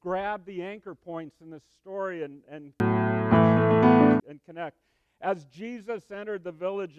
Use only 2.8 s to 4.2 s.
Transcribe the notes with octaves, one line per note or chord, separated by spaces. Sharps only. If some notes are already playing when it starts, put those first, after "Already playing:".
Already playing: A2 F#3 B3
A2 E3 A3
A3
A3
B3
D4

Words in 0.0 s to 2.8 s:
grab the anchor points in this story and, and,